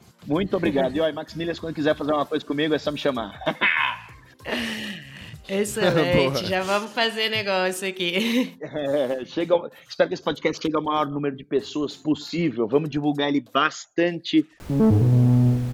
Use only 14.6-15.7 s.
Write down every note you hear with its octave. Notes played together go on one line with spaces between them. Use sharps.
C#3
A3
G#2
B2
B2